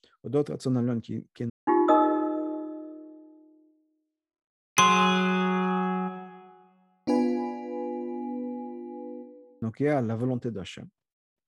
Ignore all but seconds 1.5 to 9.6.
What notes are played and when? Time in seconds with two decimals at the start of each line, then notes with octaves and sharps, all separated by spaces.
1.67 D#4 F4 G4
1.88 D#4 A#4 D#5 D#6 E6
4.78 F#3 G#4 C6
7.07 B3 D4 F4 B4 G#5